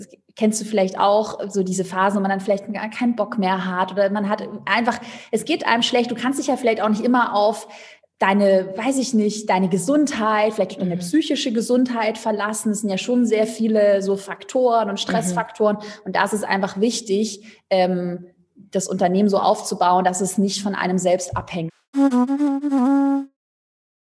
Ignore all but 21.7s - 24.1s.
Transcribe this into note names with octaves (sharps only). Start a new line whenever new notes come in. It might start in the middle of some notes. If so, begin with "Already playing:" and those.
C#4
B3
C#4
D4
C#4
D4
C#4
B3
C#4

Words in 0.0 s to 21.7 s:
kennst du vielleicht auch so diese Phasen, wo man dann vielleicht gar keinen Bock mehr hat oder man hat einfach, es geht einem schlecht. Du kannst dich ja vielleicht auch nicht immer auf deine, weiß ich nicht, deine Gesundheit, vielleicht deine mhm. psychische Gesundheit verlassen. Es sind ja schon sehr viele so Faktoren und Stressfaktoren. Mhm. Und da ist es einfach wichtig, ähm, das Unternehmen so aufzubauen, dass es nicht von einem selbst abhängt.